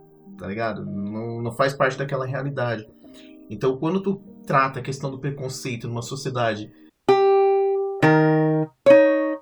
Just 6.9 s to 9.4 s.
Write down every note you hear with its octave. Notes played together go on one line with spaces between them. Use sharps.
G4
D#3 A#4
D#4 C#5